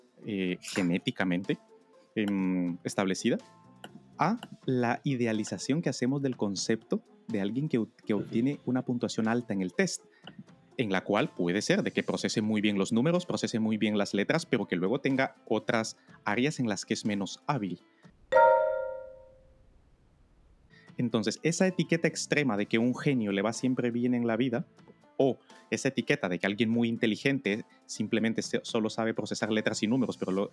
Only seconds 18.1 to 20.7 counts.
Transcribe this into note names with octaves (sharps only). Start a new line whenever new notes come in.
C5 C#5 D#5 A#5 F6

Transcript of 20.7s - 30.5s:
Entonces, esa etiqueta extrema de que un genio le va siempre bien en la vida, o esa etiqueta de que alguien muy inteligente simplemente solo sabe procesar letras y números, pero